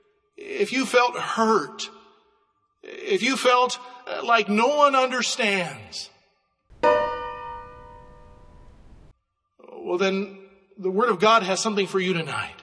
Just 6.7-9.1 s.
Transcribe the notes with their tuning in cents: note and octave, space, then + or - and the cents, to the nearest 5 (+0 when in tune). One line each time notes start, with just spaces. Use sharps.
B4 +0 D5 +35 A#5 +0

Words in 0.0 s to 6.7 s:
if you felt hurt, if you felt uh, like no one understands,